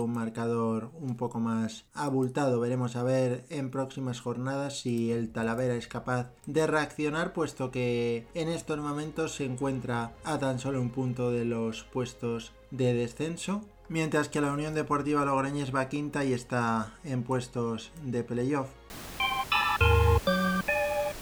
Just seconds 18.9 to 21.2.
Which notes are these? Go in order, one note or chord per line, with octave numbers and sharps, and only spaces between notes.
G5 C6
G#5 A5 B5 D6 E6 A6
D#2 G#2 A#4 G#5 A5 C6
F#3 D6 G6
D5 G#5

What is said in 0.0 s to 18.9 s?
un marcador un poco más abultado. Veremos a ver en próximas jornadas si el Talavera es capaz de reaccionar puesto que en estos momentos se encuentra a tan solo un punto de los puestos de descenso mientras que la Unión Deportiva Logroñés va quinta y está en puestos de playoff.